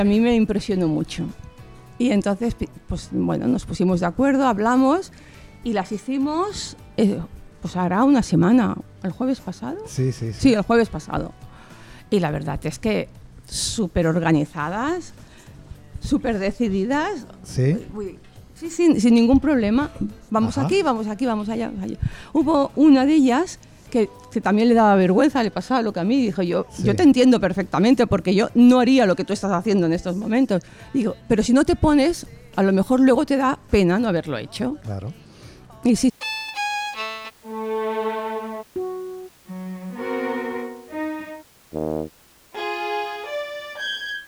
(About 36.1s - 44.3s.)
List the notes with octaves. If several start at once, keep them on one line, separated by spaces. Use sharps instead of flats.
A5
G#5
A3
A3
F#4
F#3
B3 C4 F#4 A#4
D#4
D#2
F4 G#4
D5
G6 G#6